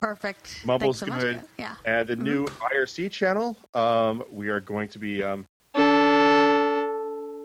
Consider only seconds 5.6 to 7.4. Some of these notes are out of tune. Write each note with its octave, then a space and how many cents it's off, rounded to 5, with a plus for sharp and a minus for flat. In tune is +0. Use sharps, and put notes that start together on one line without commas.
D4 -35 A4 +0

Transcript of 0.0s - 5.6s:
Perfect. Mumble's Thanks so good. Yeah. And the Mhm. new IRC channel, um, we are going to be um,